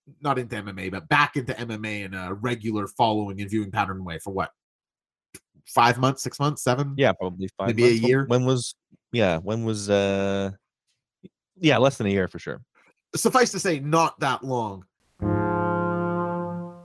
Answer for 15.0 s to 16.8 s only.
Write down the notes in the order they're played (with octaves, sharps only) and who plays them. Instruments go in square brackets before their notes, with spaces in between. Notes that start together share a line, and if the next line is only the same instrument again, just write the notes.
[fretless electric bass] G#2 [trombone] F3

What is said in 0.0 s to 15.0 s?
not into MMA, but back into MMA in a regular following and viewing pattern way for what five months, six months, seven? Yeah, probably five. Maybe a months. When- year? When was? Yeah, when was? uh Yeah, less than a year for sure. Suffice to say, not that long.